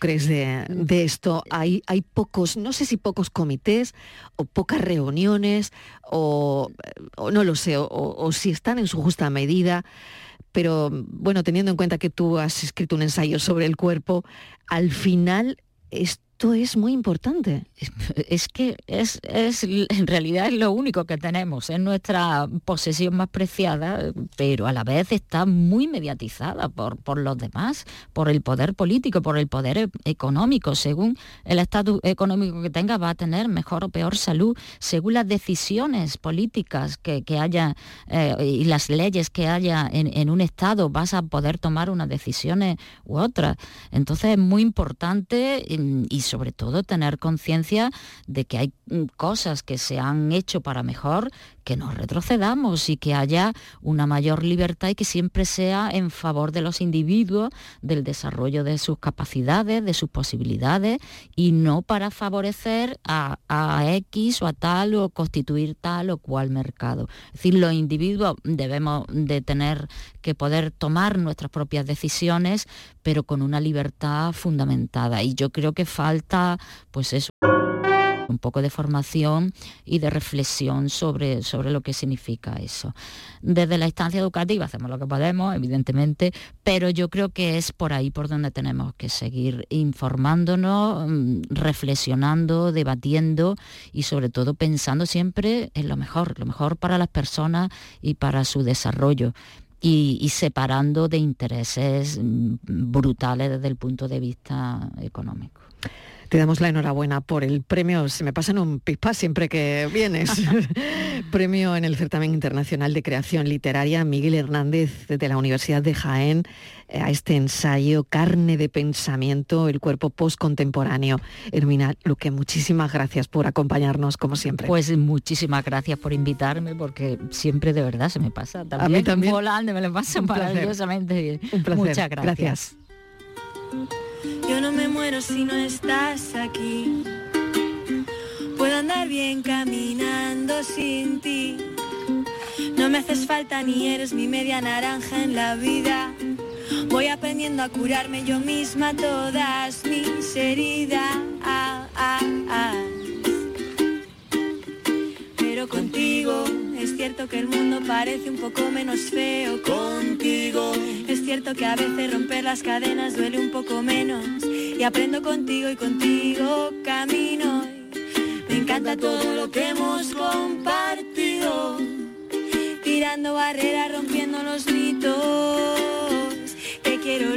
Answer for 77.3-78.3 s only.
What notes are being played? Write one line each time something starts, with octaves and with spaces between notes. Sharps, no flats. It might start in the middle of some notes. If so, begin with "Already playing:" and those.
A1 F#3 D#4 C5 C#5 C#6
G4